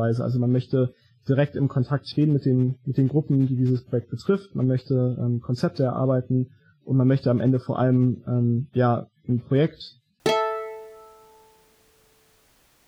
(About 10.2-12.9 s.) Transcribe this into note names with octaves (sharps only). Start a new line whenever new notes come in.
A4 E5